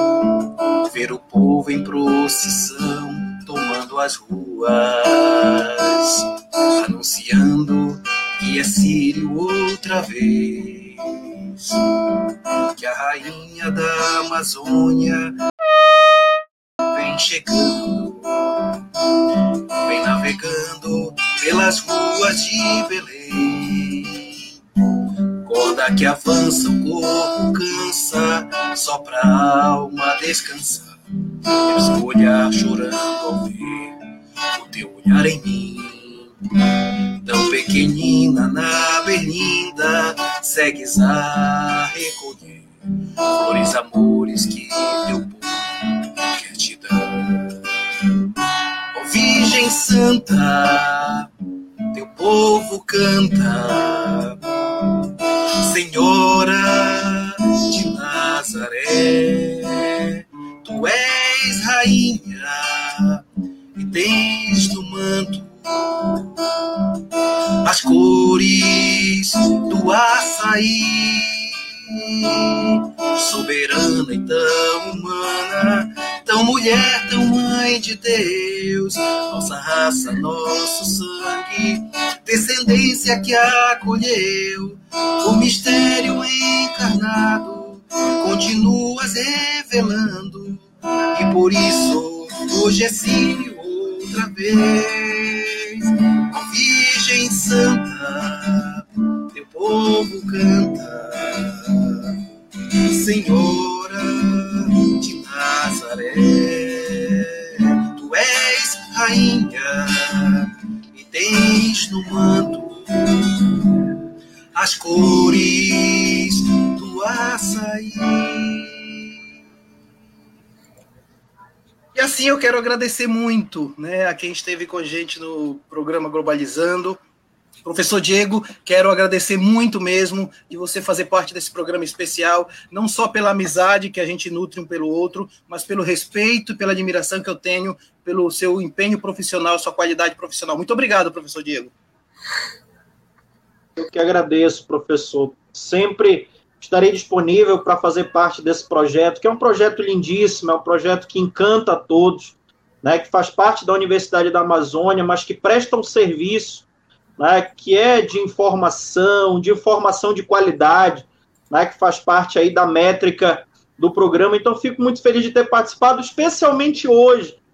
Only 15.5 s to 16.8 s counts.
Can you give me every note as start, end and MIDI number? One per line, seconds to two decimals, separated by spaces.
15.61 16.40 75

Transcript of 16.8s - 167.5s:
vem chegando, vem navegando pelas ruas de Belém. Corda que avança, o corpo cansa, só pra alma descansar. Esse olhar chorando ao ver o teu olhar em mim. Tão pequenina na berlinda, segues a recolher flores, amores que teu povo quer te dar. Ó Virgem Santa, teu povo canta, Senhora de Nazaré, tu és rainha e tens no manto as cores do açaí. Soberana e tão humana, tão mulher, tão mãe de Deus, nossa raça, nosso sangue, descendência que acolheu. O mistério encarnado, continuas revelando. E por isso hoje é sim outra vez. Virgem Santa, povo canta, Senhora de Nazaré. Tu és rainha e tens no manto as cores do açaí. E assim eu quero agradecer muito né, a quem esteve com a gente no programa Globalizando. Professor Diego, quero agradecer muito mesmo de você fazer parte desse programa especial, não só pela amizade que a gente nutre um pelo outro, mas pelo respeito e pela admiração que eu tenho pelo seu empenho profissional, sua qualidade profissional. Muito obrigado, professor Diego. Eu que agradeço, professor. Sempre estarei disponível para fazer parte desse projeto, que é um projeto lindíssimo, é um projeto que encanta a todos, né, que faz parte da Universidade da Amazônia, mas que presta um serviço né, que é de informação, de informação de qualidade, né, que faz parte aí da métrica do programa. Então, fico muito feliz de ter participado, especialmente hoje.